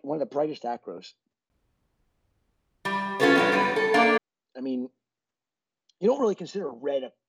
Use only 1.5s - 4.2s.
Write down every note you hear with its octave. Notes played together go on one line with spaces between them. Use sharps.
G3
C#4 F4 F#4 A4 B4 C#5
G2 F#3 B3
G3 B4
A4
A#3 D4 A4 F5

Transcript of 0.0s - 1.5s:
one of the brightest acros.